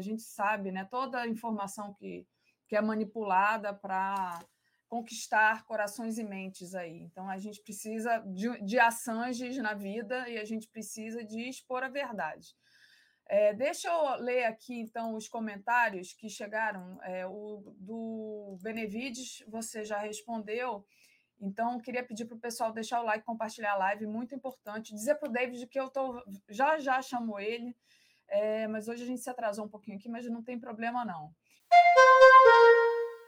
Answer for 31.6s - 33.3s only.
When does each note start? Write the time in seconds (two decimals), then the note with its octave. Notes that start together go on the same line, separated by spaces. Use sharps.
31.71 F5
31.96 C5
32.20 C5
32.44 A#4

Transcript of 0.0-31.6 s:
A gente sabe né, toda a informação que, que é manipulada para conquistar corações e mentes aí. Então a gente precisa de, de Assanges na vida e a gente precisa de expor a verdade. É, deixa eu ler aqui, então, os comentários que chegaram. É, o do Benevides, você já respondeu. Então, queria pedir para o pessoal deixar o like, compartilhar a live, muito importante. Dizer para o David que eu tô, já já chamo ele, é, mas hoje a gente se atrasou um pouquinho aqui, mas não tem problema não.